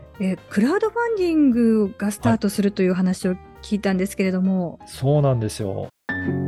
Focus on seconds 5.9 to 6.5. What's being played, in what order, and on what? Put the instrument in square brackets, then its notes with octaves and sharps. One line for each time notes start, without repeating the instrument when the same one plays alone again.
[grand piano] F#2 A6
C#3 F#3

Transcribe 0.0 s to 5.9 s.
えークラウドファンディングがスタートするという話を聞いたんですけれども、そうなんですよ。